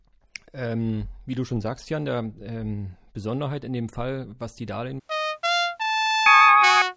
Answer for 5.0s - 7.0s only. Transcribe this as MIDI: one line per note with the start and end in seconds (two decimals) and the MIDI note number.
5.10 5.32 75
5.44 5.71 77
5.81 6.53 81
6.26 6.81 80
6.26 6.81 85
6.26 6.81 87
6.63 6.88 66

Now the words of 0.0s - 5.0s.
Ähm, wie du schon sagst, Jan, der ähm, Besonderheit in dem Fall, was die Darlehen